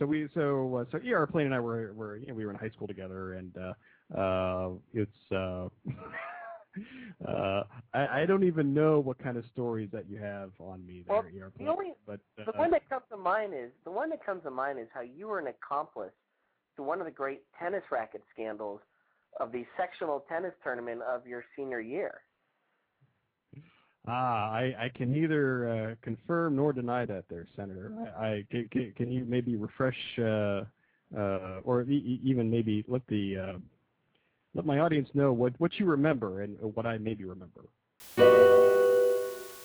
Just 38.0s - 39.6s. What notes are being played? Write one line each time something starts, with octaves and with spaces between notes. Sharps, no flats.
F#4 G4 B4 C5 D#5 E5